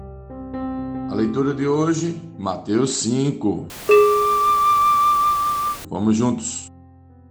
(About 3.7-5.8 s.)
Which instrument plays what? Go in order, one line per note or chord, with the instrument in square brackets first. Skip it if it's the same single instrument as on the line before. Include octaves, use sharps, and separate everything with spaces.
[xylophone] G#4 E7 [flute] D6